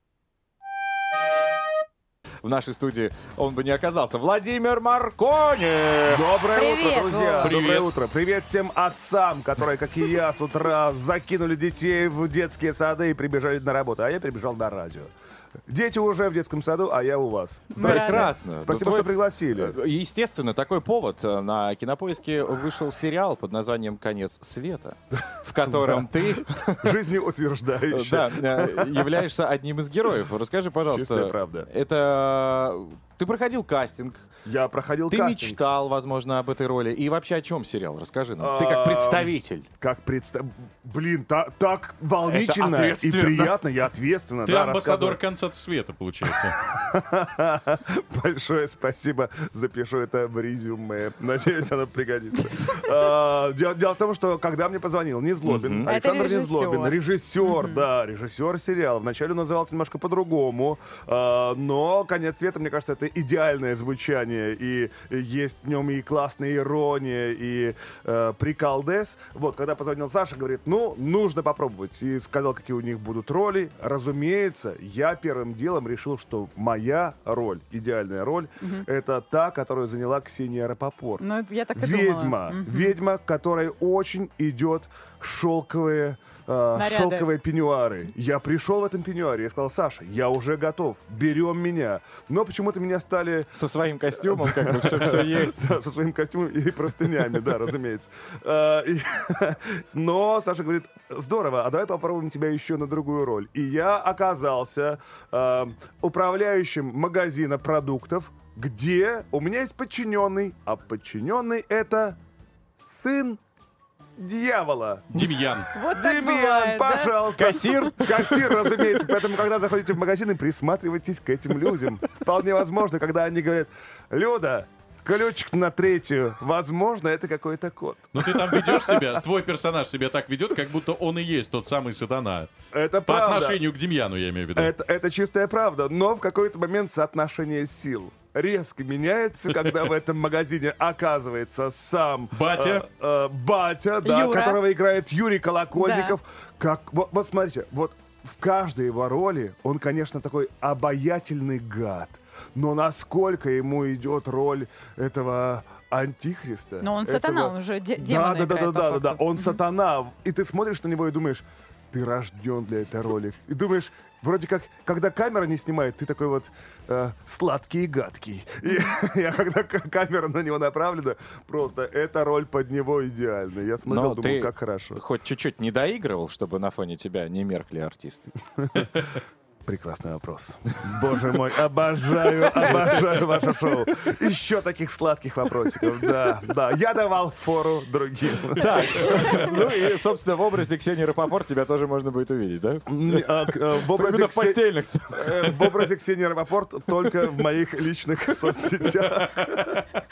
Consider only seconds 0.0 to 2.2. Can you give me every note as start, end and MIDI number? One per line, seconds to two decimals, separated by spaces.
0.63 1.72 79
1.13 1.81 75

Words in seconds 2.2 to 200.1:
в нашей студии, он бы не оказался. Владимир Маркони! Доброе Привет, утро, друзья! Вов. Доброе Привет. утро! Привет всем отцам, которые, как и я, с утра закинули детей в детские сады и прибежали на работу. А я прибежал на радио. Дети уже в детском саду, а я у вас. Прекрасно. Спасибо, Твой- что пригласили. Э, Естественно, такой повод. На Кинопоиске вышел сериал под названием «Конец света», в котором ты... Жизнеутверждающий. Да, э, являешься одним из героев. Расскажи, пожалуйста. Чистая правда. Это... Ты проходил кастинг. Я проходил Ты кастинг. мечтал, возможно, об этой роли. И вообще о чем сериал? Расскажи нам. Ты как представитель. Как представ... Блин, та- так волнительно и приятно, я ответственно. Ты да, амбассадор конца света, получается. Большое спасибо. Запишу это в резюме. Надеюсь, оно пригодится. А, Дело в том, что когда мне позвонил Незлобин. Александр Незлобин, режиссер. режиссер, да, режиссер сериала. Вначале он назывался немножко по-другому, а, но «Конец света», мне кажется, это идеальное звучание, и есть в нем и классная ирония, и э, приколдес. Вот, когда позвонил Саша, говорит, ну, нужно попробовать. И сказал, какие у них будут роли. Разумеется, я первым делом решил, что моя роль, идеальная роль, Мгм. это та, которую заняла Ксения Рапопорт. Ну, я так и Ведьма. думала. Мгм. Ведьма, которой очень идет шелковые, э, Наряды. шелковые пеньюары. Я пришел в этом пеньюаре, я сказал, Саша, я уже готов, берем меня. Но почему-то меня стали... Со своим костюмом, как бы все, все есть. Да, со своим костюмом и простынями, да, разумеется. Э, Но Саша говорит, здорово, а давай попробуем тебя еще на другую роль. И я оказался э, управляющим магазина продуктов, где у меня есть подчиненный, а подчиненный это сын дьявола. Демьян. Вот так Демьян, бывает, да? пожалуйста. Кассир? Кассир, разумеется. Поэтому, когда заходите в магазин, присматривайтесь к этим людям. Вполне возможно, когда они говорят, Люда, ключик на третью. Возможно, это какой-то код. Но ты там ведешь себя, твой персонаж себя так ведет, как будто он и есть тот самый сатана. Это По правда. отношению к Демьяну, я имею в виду. Это, это чистая правда. Но в какой-то момент соотношение сил резко меняется, когда в этом магазине оказывается сам Батя. э, э, батя, да, Юра. которого играет Юрий Колокольников. Как, вот, вот смотрите, вот в каждой его роли он, конечно, такой обаятельный гад. Но насколько ему идет роль этого антихриста? Но он этого- сатана, он уже де- да, демона да, да, да, да, да, да, факту. он сатана. И ты смотришь на него и думаешь, ты рожден для этой роли. И думаешь, вроде как, когда камера не снимает, ты такой вот э, сладкий и гадкий. И, я когда камера на него направлена, просто эта роль под него идеальная. Я смотрел, Но думал, как хорошо. хоть чуть-чуть не доигрывал, чтобы на фоне тебя не меркли артисты. Прекрасный вопрос. Боже мой, обожаю, обожаю ваше шоу. Еще таких сладких вопросиков. Да, да. Я давал фору другим. Так, ну и, собственно, в образе Ксении Рапопорт тебя тоже можно будет увидеть, да? А, э, В образе, Именно в постельных. э, в образе Ксении Рапопорт только в моих личных соцсетях.